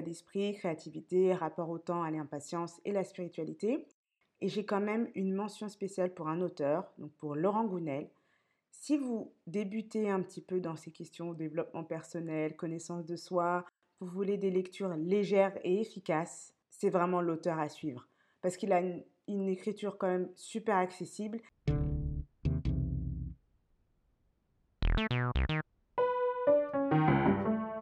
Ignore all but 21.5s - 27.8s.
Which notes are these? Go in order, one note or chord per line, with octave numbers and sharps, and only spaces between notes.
D1 C2 D3
D#2 C3
B1 E2 C3
E1
A3
B2
C2
D#3
B4
D4
C#4
D#3
C#2
G2
A3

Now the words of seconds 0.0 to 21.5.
d'esprit, créativité, rapport au temps, à l'impatience et la spiritualité. Et j'ai quand même une mention spéciale pour un auteur, donc pour Laurent Gounel. Si vous débutez un petit peu dans ces questions développement personnel, connaissance de soi, vous voulez des lectures légères et efficaces, c'est vraiment l'auteur à suivre. Parce qu'il a une, une, écriture quand même super accessible